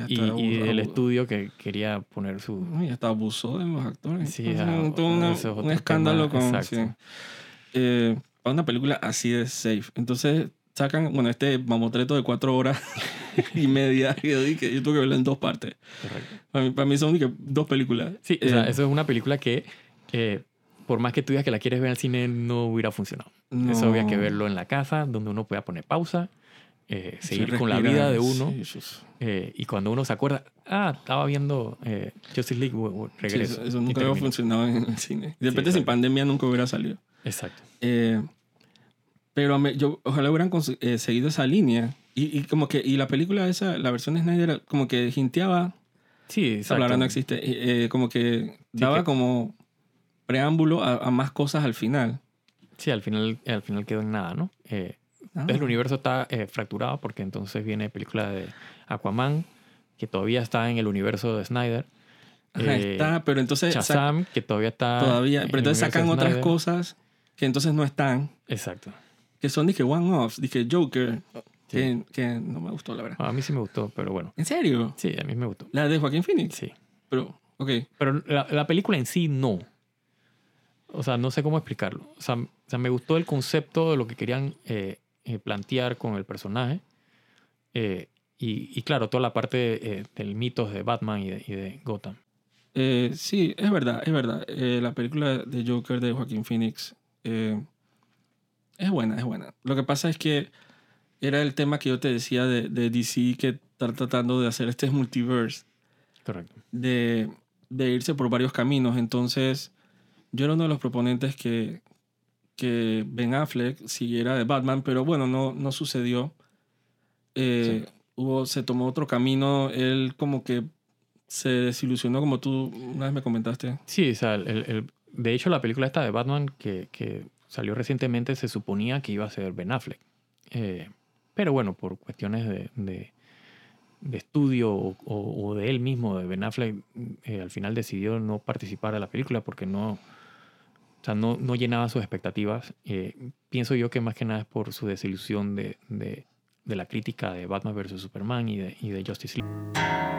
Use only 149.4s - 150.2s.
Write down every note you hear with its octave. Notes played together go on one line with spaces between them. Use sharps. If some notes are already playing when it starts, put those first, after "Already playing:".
Already playing: G#2 E3
E2 D#3 F#3 C#4 E4